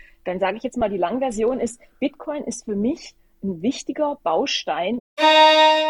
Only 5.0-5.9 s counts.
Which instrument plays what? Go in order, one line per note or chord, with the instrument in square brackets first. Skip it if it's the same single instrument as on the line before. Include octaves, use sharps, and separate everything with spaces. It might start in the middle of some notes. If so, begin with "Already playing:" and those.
[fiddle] D#4 A#5